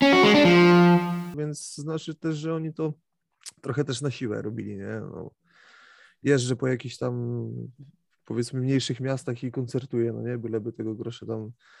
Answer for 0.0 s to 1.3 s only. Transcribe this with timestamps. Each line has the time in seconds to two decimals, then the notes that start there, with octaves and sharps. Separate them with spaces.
0.02 C#4
0.13 F#4
0.23 G#3
0.34 D4
0.45 F3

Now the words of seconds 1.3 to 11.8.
więc znaczy też, że oni to trochę też na siłę robili, nie? No, jeżdżę po jakichś tam powiedzmy mniejszych miastach i koncertuję, no nie? Byleby tego grosza tam